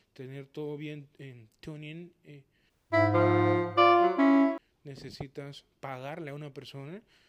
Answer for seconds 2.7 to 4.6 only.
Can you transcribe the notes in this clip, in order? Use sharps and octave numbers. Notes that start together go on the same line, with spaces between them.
G#2 E4
F3
F4 D5
F#3
C#4 E4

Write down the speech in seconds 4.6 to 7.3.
necesitas pagarle a una persona.